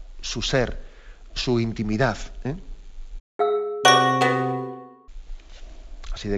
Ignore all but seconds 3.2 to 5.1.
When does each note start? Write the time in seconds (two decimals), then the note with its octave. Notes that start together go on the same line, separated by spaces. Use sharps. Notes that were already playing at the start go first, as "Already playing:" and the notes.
3.39 G#4 F5 E6
3.85 C3 F#4 D5 F#5 C#6 A#6
4.21 B3 F#4 A4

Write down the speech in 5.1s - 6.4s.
Así de